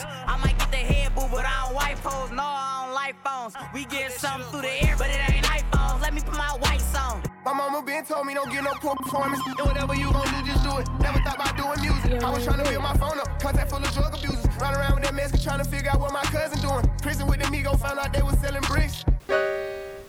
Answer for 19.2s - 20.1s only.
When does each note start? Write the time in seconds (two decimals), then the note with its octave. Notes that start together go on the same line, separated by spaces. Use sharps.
19.29 G4 C#5 D#5 F#6